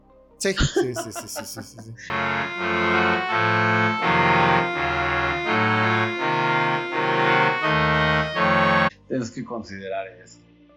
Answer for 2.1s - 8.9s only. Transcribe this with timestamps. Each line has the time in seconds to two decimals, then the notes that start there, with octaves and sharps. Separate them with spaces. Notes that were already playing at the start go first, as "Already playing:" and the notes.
Already playing: F#2 C#3 F#3 A3 F4
2.56 F#2 F3 A3
2.92 F#4
3.29 A2 F3 A3 A4
4.01 F2 C3 D#3 F#3 A#3 F4
4.73 D#2 C#3 F#3
5.45 A2 F#3 A3 D#4
5.81 F4
6.17 C3 D#3 A#3
6.90 C3 D#3 F#3 A#3
7.26 F#4
7.62 D#2 D#3 A3 D#5
8.34 F2 D#3 A3 C#5